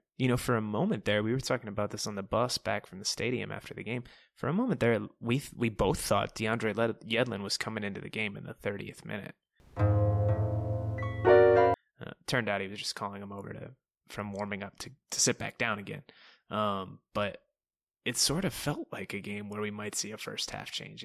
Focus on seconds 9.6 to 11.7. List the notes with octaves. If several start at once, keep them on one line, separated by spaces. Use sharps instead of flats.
F2 G#2
A2
C#6 B6
C#4 F#4 A#4 D5
C5 F5 B5